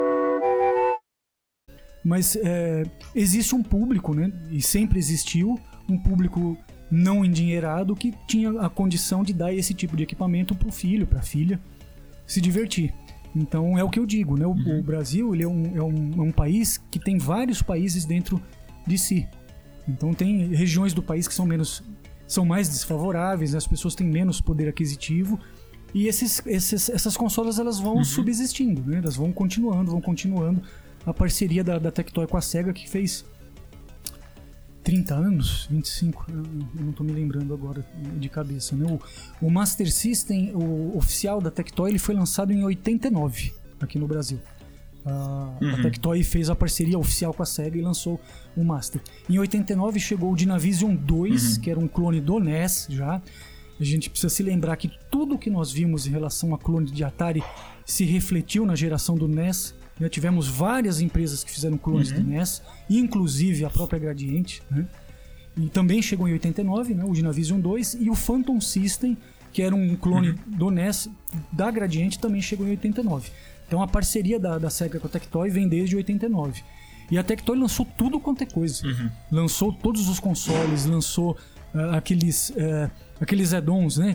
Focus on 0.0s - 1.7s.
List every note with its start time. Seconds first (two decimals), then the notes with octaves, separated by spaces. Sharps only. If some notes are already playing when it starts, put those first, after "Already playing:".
Already playing: D4 F#4 B4 E5
0.40 F#4 B4 G5
0.57 G5
0.74 A5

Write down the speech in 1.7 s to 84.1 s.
mas é, existe um público, né? E sempre existiu um público não endinheirado que tinha a condição de dar esse tipo de equipamento para o filho, para a filha se divertir. Então é o que eu digo, né? O, uhum. o Brasil ele é um, é, um, é um país que tem vários países dentro de si. Então tem regiões do país que são menos são mais desfavoráveis, né? as pessoas têm menos poder aquisitivo e esses, esses, essas consolas elas vão uhum. subsistindo, né? Elas vão continuando, vão continuando. A parceria da, da Tectoy com a Sega que fez 30 anos, 25, eu não estou me lembrando agora de cabeça. Né? O, o, Master System, o oficial da Tectoy, ele foi lançado em 89 aqui no Brasil. A, uhum. a Tectoy fez a parceria oficial com a SEGA e lançou o Master. Em 89 chegou o Dynavision 2, uhum. que era um clone do NES já. A gente precisa se lembrar que tudo que nós vimos em relação a clone de Atari se refletiu na geração do NES já tivemos várias empresas que fizeram clones uhum. do NES, inclusive a própria Gradiente, né? E também chegou em 89, né, o Dynavision 2 e o Phantom System, que era um clone uhum. do NES da Gradiente, também chegou em 89. Então a parceria da, da Sega com a Tectoy vem desde 89. E a Tectoy lançou tudo quanto é coisa. Uhum. Lançou todos os consoles, lançou uh, aqueles uh, aqueles add-ons, né?